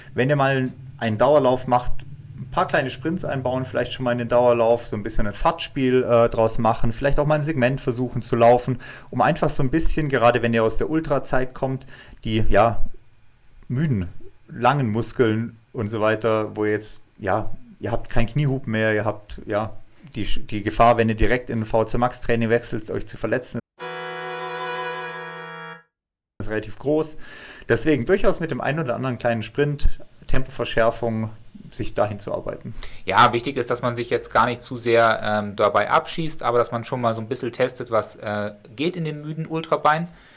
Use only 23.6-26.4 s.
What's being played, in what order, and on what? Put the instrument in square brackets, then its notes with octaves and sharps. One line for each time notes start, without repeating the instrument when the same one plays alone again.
[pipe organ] E3 A#4 G#6 [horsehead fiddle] F#4 B4